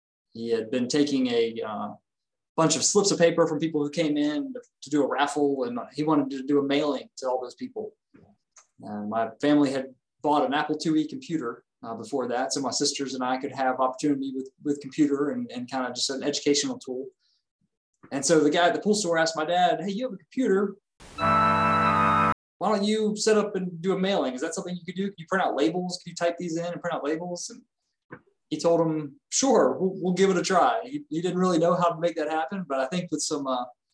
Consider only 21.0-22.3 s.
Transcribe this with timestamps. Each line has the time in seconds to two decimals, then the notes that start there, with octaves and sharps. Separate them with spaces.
21.18 G2 E3 A3 E6
21.86 D#6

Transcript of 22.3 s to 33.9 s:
Why don't you set up and do a mailing? Is that something you could do? Can you print out labels? Can you type these in and print out labels? And he told him, sure, we'll, we'll give it a try. He, he, didn't really know how to make that happen, but I think with some uh,